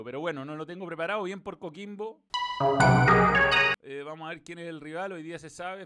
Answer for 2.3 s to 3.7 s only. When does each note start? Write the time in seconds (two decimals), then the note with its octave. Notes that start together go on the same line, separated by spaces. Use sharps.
2.34 B5
2.60 C#3
2.80 B1 C3 B4 F#5 D7
3.08 G4 G#4 A#4 D#5
3.35 C#5
3.51 A#5 D#6 F#6